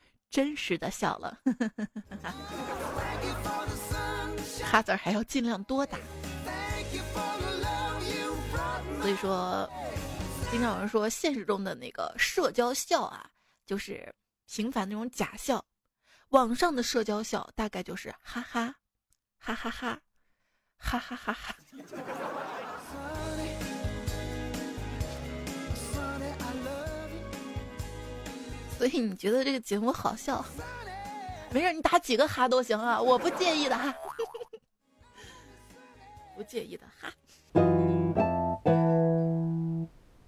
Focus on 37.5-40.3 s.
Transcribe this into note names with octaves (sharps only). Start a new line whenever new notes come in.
F#2 E3 F4 F#4 D#5
F2 E5 G5 A5
E3 B4 F#5 A5